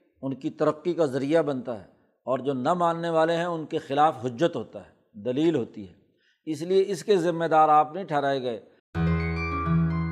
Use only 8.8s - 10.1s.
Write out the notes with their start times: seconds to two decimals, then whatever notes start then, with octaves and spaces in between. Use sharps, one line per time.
8.95 E2
9.07 C5
9.20 C#7
9.36 D6
9.51 C#4
9.66 E3
9.90 C6